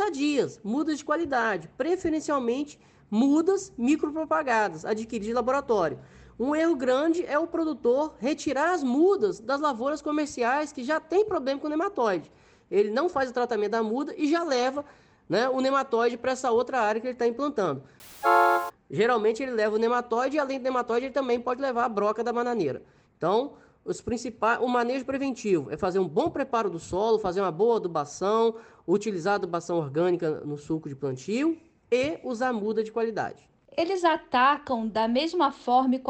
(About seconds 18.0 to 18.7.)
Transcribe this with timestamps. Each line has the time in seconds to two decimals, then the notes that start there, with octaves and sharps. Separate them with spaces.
18.23 F4 A4 C#5 F5 G#5